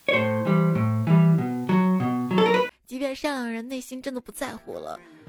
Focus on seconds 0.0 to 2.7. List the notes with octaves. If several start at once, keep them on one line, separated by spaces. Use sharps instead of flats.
C#5
A2 C5
E3 G3
A2
E3 G3
B2
F#3
B2
F#3
A4
A#4
B4